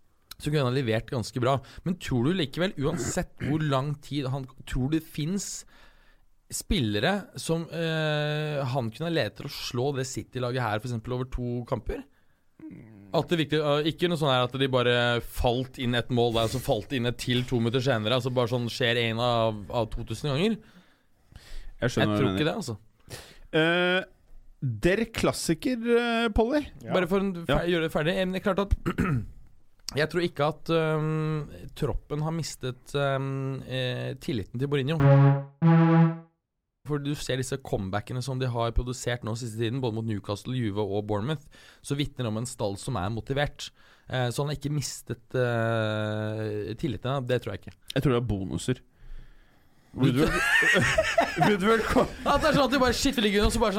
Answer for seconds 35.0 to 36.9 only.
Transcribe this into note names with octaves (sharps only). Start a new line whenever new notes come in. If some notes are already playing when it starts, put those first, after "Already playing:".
Already playing: C#3
E3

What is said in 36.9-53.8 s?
For du ser disse comebackene som de har produsert nå siste tiden, både mot Newcastle, Juve og Bournemouth, så vitner om en stall som er motivert. Eh, så han har ikke mistet eh, tilliten. Det tror jeg ikke. Jeg tror det er bonuser. Woodward, Woodward kom, At det er sånn at de bare skifter ligger under, og så bare